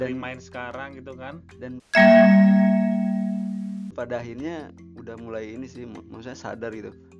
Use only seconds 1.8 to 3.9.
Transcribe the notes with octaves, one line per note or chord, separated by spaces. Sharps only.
G3 A#3 E5 G#6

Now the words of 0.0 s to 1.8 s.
dan- remind sekarang gitu kan. dan